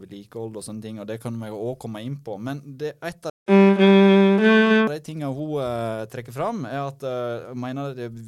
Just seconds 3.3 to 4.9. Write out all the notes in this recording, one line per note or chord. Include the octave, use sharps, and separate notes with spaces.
G3
G3
A3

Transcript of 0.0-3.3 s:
vedlikehold og sånne ting, og det kan vi òg komme inn på. Men det, et